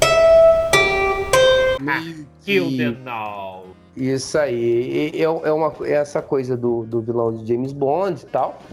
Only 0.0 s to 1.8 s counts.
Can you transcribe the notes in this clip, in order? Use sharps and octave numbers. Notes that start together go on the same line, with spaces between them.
E5
G4
C5